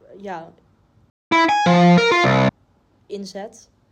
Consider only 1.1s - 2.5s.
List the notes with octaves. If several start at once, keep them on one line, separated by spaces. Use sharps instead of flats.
E4
G#5
F3
A#4
F4
C2